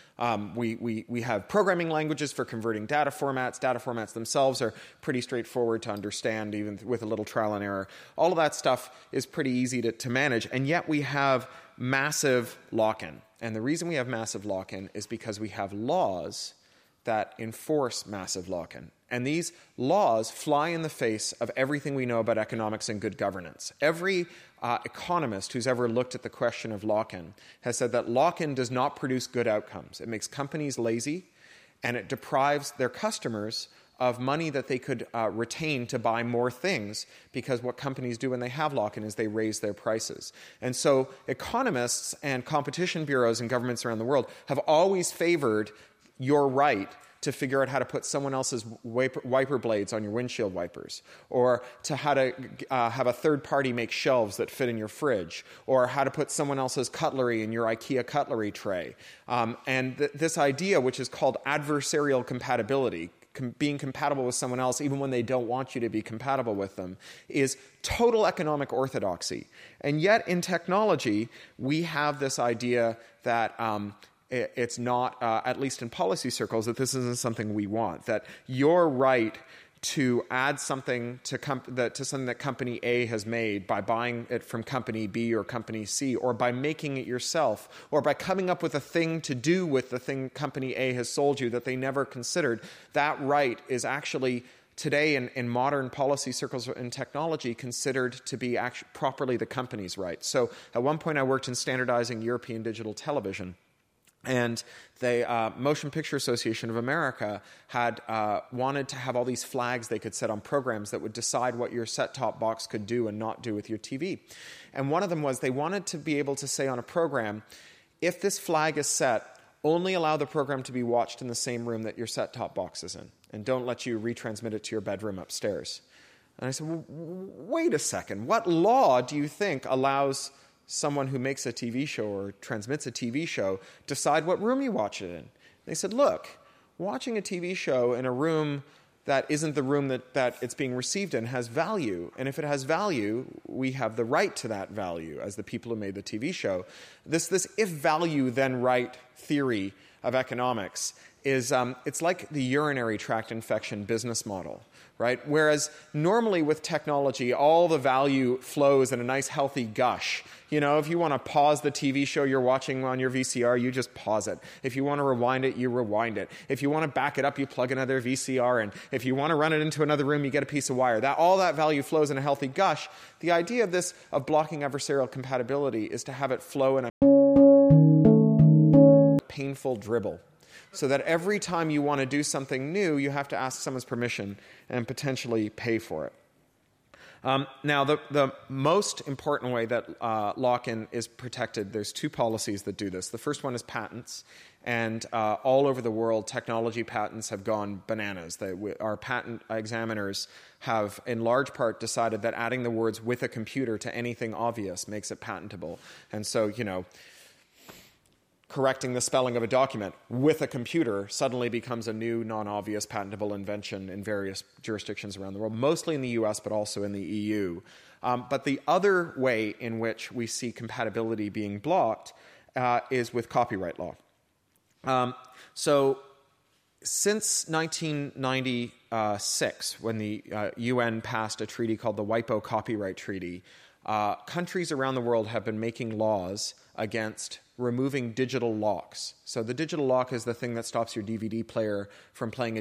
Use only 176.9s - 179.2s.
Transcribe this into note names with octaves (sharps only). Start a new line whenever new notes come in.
C#4
C#4
D#3
A3
D#3
C#4